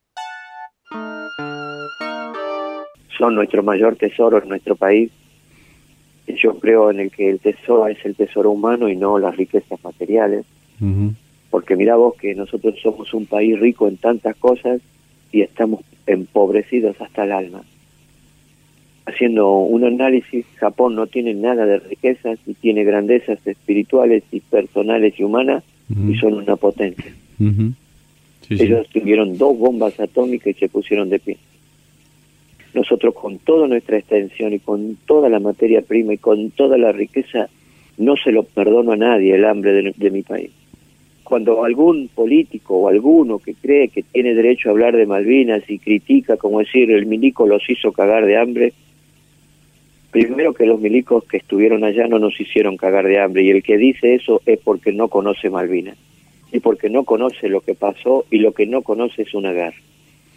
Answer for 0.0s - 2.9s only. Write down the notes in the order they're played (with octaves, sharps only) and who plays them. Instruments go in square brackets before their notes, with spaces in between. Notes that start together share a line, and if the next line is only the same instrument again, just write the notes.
[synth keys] F#5 A5
[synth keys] A3 D#4 [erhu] F6
[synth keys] D3
A#3 D#4 C#6
[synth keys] D#4 G4 A4 [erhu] D5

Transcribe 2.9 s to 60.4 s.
son nuestro mayor tesoro en nuestro país. Yo creo en el que el tesoro es el tesoro humano y no las riquezas materiales. Porque mira vos que nosotros somos un país rico en tantas cosas y estamos empobrecidos hasta el alma. Haciendo un análisis, Japón no tiene nada de riquezas y tiene grandezas espirituales y personales y humanas y son una potencia. Ellos tuvieron dos bombas atómicas y se pusieron de pie. Nosotros con toda nuestra extensión y con toda la materia prima y con toda la riqueza, no se lo perdono a nadie el hambre de, de mi país. Cuando algún político o alguno que cree que tiene derecho a hablar de Malvinas y critica, como decir, el milico los hizo cagar de hambre, primero que los milicos que estuvieron allá no nos hicieron cagar de hambre y el que dice eso es porque no conoce Malvinas y porque no conoce lo que pasó y lo que no conoce es una guerra.